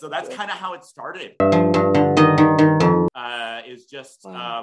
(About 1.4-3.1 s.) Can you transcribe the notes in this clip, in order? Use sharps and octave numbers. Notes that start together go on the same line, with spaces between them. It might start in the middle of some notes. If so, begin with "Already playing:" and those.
Already playing: G2 E5
F3
G2
D3
D#3 D#5
D#3
D#3
F2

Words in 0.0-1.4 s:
So that's kind of how it started.